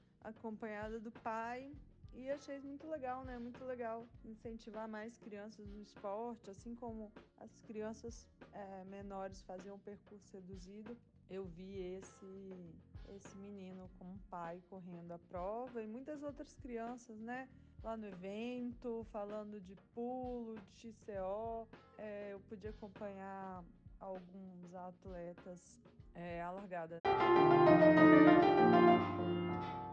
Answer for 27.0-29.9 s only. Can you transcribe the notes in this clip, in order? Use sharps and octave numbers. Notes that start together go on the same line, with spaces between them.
C2 G4 G5
F4 F5
C3 D#3 G4 G5
F4 F5
F2 D#4 D#5
D#4 D#5
D3 F3 D#4 D#5
D4 D5
C2 F4 F5
G4 G5
A#2 F3 G4 G5
F4 F5
G2 F4 F5
F3
C2